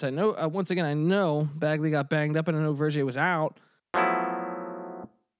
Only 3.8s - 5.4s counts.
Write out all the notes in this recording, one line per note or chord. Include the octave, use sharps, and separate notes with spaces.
F3 F#3 A3 B3 E4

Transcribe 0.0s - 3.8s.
I know, uh, once again, I know Bagley got banged up and I know Verger was out,